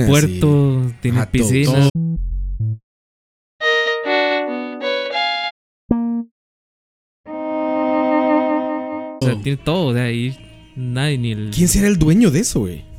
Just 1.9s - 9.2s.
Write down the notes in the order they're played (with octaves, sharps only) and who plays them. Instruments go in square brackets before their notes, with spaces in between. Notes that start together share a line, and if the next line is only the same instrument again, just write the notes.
[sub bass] E3
F1
F#1
A2
[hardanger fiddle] A#4 D#5
D4 F#4
B3
B4 C#5
F5 G#5
[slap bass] A#3
[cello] C4 D#4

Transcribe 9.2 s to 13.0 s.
o sea, tiene todo, o sea, ahí nadie ni el... ¿Quién será el dueño de eso, güey?